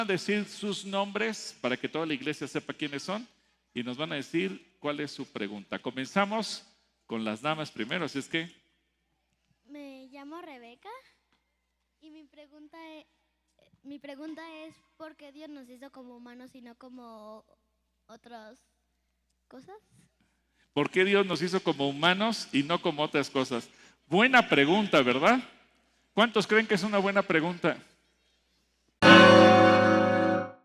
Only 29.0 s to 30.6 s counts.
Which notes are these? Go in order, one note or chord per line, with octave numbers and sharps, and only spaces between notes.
G#2 F#3 C4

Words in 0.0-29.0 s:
decir sus nombres para que toda la iglesia sepa quiénes son y nos van a decir cuál es su pregunta. Comenzamos con las damas primero, así es que... Me llamo Rebeca y mi pregunta es, mi pregunta es ¿por qué Dios nos hizo como humanos y no como otras cosas? ¿Por qué Dios nos hizo como humanos y no como otras cosas? Buena pregunta, ¿verdad? ¿Cuántos creen que es una buena pregunta?